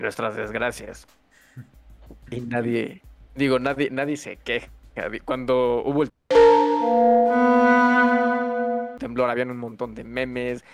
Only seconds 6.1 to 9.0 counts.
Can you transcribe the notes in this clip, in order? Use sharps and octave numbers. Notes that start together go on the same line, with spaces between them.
D4 A#4 C5 A5 A#5
A#3 B4 F5
B3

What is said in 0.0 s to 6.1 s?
nuestras desgracias. Y nadie, digo, nadie, nadie se queja. Cuando hubo el